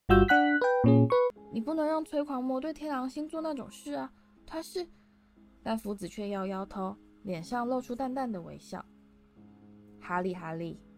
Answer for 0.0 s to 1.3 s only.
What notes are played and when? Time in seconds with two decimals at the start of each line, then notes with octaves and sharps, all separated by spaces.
0.09 G1 G3 F4 F#4 E6 G6
0.28 D4 F#5 F#6 B6
0.61 B4 G5
0.84 A#2 C#4 G#4
1.10 B4 C#6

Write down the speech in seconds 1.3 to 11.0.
你不能让催狂魔对天狼星做那种事啊！他是……但夫子却摇摇头，脸上露出淡淡的微笑。哈利，哈利，